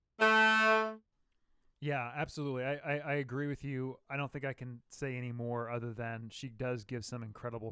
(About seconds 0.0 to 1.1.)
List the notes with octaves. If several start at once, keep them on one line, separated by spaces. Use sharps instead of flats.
A3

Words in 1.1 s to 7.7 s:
Yeah, absolutely. I, I, I agree with you. I don't think I can say any more other than she does give some incredible